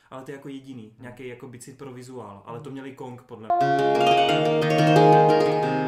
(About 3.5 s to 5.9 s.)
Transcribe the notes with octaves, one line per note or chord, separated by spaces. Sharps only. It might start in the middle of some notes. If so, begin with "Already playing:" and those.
Already playing: F4
C#3
G#3
A#3
F5
A#3 D#5
F#5
D#3 F5
A#3
D#3 D#5
C#5
D#3 A#4
C5
G#3 G#4
D#3
D#3 A#4
G#4
D#3
G#4
C3